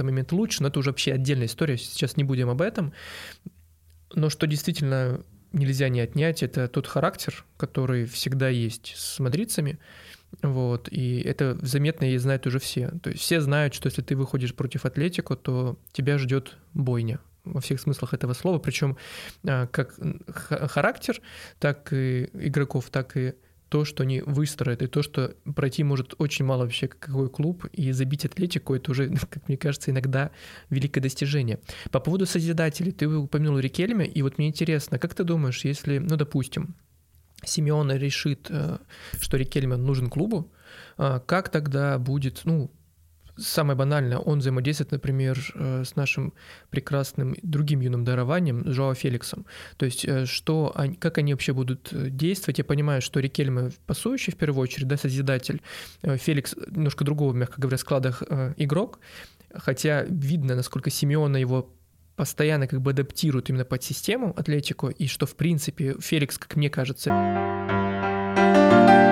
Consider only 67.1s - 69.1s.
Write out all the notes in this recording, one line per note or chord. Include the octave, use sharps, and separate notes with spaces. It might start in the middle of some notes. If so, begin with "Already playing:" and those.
Already playing: G2 F4
G3
G2
G3
G3 F4
D4
A#2 F4
G4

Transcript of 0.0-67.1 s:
момент лучше, но это уже вообще отдельная история, сейчас не будем об этом, но что действительно нельзя не отнять, это тот характер, который всегда есть с мадридцами, вот, и это заметно и знают уже все. То есть все знают, что если ты выходишь против Атлетику, то тебя ждет бойня во всех смыслах этого слова, причем а, как характер, так и игроков, так и то, что они выстроят, и то, что пройти может очень мало вообще какой клуб, и забить атлетику, это уже, как мне кажется, иногда великое достижение. По поводу Созидателей, ты упомянул Рикельме, и вот мне интересно, как ты думаешь, если, ну, допустим, Симеона решит, э, что Рикельмен нужен клубу, а как тогда будет, ну, самое банальное, он взаимодействует, например, э, с нашим прекрасным другим юным дарованием, Жоао Феликсом. То есть, э, что, как они вообще будут э, действовать? Я понимаю, что Рикельме пасующий в первую очередь, да, созидатель. Феликс немножко другого, мягко говоря, складах игрок, хотя видно, насколько Симеона его постоянно как бы адаптирует именно под систему Атлетику, и что, в принципе, Феликс, как мне кажется